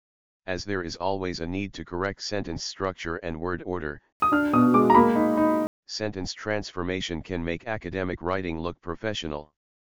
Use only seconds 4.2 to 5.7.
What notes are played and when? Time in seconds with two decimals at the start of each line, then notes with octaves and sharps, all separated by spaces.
4.22 D#6
4.32 D4 F6
4.53 B2 D#6
4.74 G#3 D6
4.90 A#5
4.95 A#3 B5
5.16 D#4
5.37 D#4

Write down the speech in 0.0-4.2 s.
As there is always a need to correct sentence structure and word order,